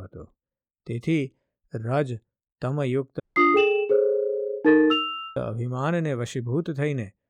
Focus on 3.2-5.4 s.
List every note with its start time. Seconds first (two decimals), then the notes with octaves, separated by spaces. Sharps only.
3.36 D4 F4 D#6 C7
3.54 G#4 A4 G5 E7 F#7
3.89 G#4 A4 C5 C#5
4.65 D#4 A4 A#4 A6
4.90 E6 F7